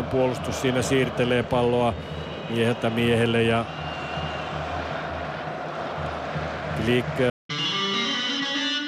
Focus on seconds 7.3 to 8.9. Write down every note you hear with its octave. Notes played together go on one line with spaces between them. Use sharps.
D3
E3
F#3
G3
A#3
C#4
B3
C#4
C#4
D4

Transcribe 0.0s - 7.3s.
puolustus siinä siirtelee palloa mieheltä miehelle ja Klik